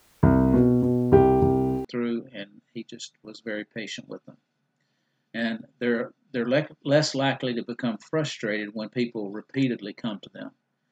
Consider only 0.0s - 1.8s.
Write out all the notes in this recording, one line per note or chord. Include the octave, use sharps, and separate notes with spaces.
C2
B2
B2
C2 G4
C2